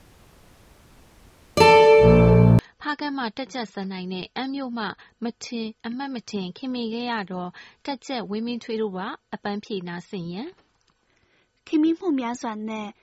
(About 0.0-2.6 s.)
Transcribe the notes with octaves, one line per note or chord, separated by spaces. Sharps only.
A4 D5
A#1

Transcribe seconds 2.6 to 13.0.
ဖားကန်းမှတက်ချက်စနိုင်တဲ့အမ်းမြို့မှမထင်အမှတ်မထင်ခင်မင်ခဲ့ရတော့တက်ချက်ဝင်းမင်းထွေးတို့ကအပန်းဖြေနာဆင်ရန်ခင်မင်မှုများစွာနဲ့